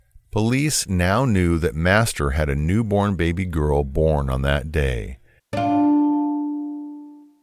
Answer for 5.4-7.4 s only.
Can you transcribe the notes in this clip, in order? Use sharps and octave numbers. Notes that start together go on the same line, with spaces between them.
D4 F4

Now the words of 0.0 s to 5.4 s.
Police now knew that Master had a newborn baby girl born on that day,